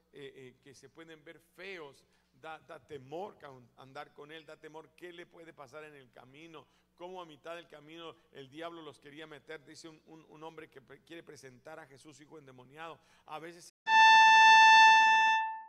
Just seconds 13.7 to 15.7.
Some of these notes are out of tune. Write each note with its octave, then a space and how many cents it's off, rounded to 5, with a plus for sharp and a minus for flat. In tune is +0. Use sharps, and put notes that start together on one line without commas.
A5 +10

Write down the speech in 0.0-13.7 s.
que se pueden ver feos. Da, da temor andar con él, da temor qué le puede pasar en el camino, cómo a mitad del camino el diablo los quería meter, dice un, hombre que quiere presentar a Jesús hijo endemoniado. A veces